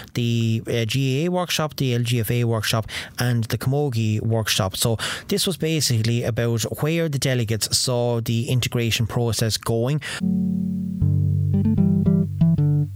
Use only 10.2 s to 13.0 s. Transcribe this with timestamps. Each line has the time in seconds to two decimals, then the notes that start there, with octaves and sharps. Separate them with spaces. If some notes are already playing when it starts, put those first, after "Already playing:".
Already playing: G2 D3 F#3 A3
11.01 G2 D3
11.54 G3
11.65 A3
11.78 E3 G3
12.06 E3 G3
12.41 E3
12.58 D3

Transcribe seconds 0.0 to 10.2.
the uh, GAA workshop, the LGFA workshop, and the Camogie workshop. So this was basically about where the delegates saw the integration process going,